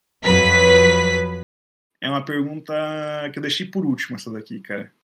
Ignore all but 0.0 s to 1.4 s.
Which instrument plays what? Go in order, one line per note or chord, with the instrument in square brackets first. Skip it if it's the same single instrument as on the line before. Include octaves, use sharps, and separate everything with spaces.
[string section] F2 F#3 B4 B6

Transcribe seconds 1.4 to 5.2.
é uma pergunta que eu deixei por último, essa daqui, cara.